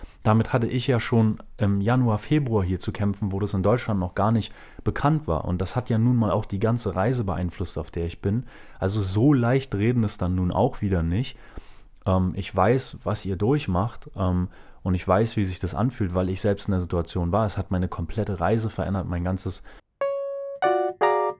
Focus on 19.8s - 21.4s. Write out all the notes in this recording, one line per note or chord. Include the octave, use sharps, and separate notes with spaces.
C#5
F4 F#4 D5 F#5
F#4 G#4 D5 F5 A#5 D6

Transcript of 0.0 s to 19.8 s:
damit hatte ich ja schon im Januar, Februar hier zu kämpfen, wo das in Deutschland noch gar nicht bekannt war. Und das hat ja nun mal auch die ganze Reise beeinflusst, auf der ich bin. Also so leicht reden es dann nun auch wieder nicht. Ähm, ich weiß, was ihr durchmacht. Ähm, und ich weiß, wie sich das anfühlt, weil ich selbst in der Situation war. Es hat meine komplette Reise verändert, mein ganzes